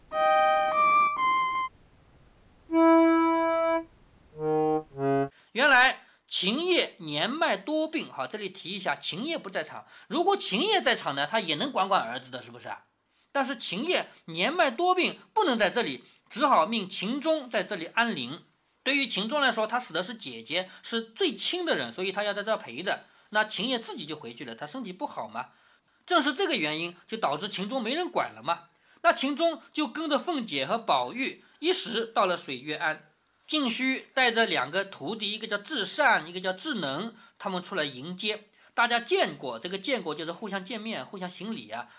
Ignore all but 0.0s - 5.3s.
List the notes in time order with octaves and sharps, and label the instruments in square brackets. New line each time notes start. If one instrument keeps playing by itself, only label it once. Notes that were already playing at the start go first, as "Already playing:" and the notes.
[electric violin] D#5 G5
D6
C6
[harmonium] E4
D#3
C#3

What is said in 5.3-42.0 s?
原来。秦业年迈多病，好，这里提一下，秦业不在场。如果秦业在场呢，他也能管管儿子的，是不是？但是秦业年迈多病，不能在这里，只好命秦钟在这里安灵。对于秦钟来说，他死的是姐姐，是最亲的人，所以他要在这陪着。那秦业自己就回去了，他身体不好嘛。正是这个原因，就导致秦钟没人管了嘛。那秦钟就跟着凤姐和宝玉一时到了水月庵。静虚带着两个徒弟，一个叫智善，一个叫智能，他们出来迎接。大家见过，这个见过就是互相见面、互相行礼啊。